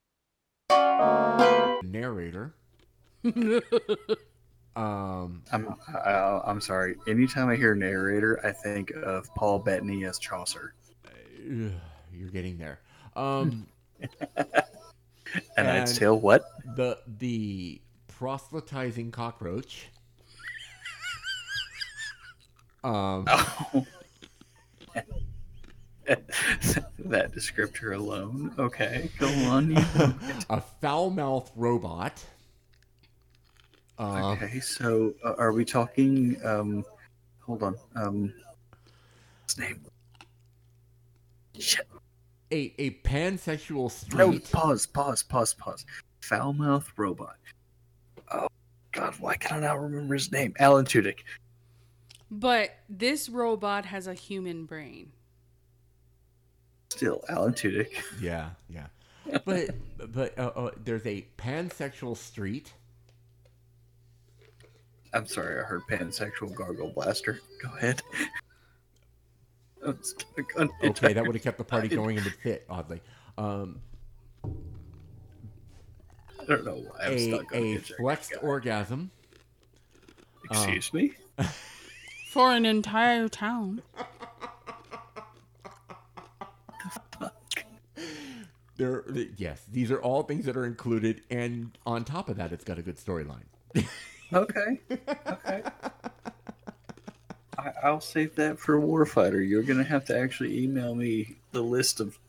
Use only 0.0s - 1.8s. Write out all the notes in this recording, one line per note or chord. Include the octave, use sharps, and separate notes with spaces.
C#4 F4 F#4 D5
D2 A#3 D#5
B3 F4 G4 B4 F5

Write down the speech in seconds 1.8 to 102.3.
narrator. um, I'm I, I'm sorry. Anytime I hear narrator, I think of Paul Bettany as Chaucer, you're getting there. Um, and I'd And- still what? the the proselytizing cockroach. Um, that descriptor alone. Okay, go on. A foul mouthed robot. Uh, okay, so uh, are we talking? Um, hold on. Um, his name. Shit. a a pansexual No, street. pause, pause, pause, pause. Foul mouth robot. Oh God, why can I not remember his name? Alan Tudyk. But this robot has a human brain. Still Alan Tudyk. Yeah, yeah. But but uh, uh, there's a pansexual street. I'm sorry, I heard pansexual gargle blaster. Go ahead. That's gonna go Okay, that would have kept the party going and would fit oddly. Um, I don't know why I'm a stuck on a Hitchhiker's flexed Guide. orgasm. Excuse me. For an entire town. There, yes, these are all things that are included, and on top of that, it's got a good storyline. Okay. Okay. I, I'll save that for a Warfighter. You're gonna have to actually email me the list of